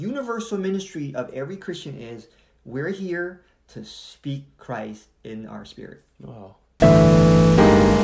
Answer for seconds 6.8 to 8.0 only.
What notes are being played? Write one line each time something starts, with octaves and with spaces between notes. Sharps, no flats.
G1 A2 D3 E3 E5
G2 G#3 A#3 D#4 G4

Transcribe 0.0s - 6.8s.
universal ministry of every Christian is we're here to speak Christ in our spirit. Wow.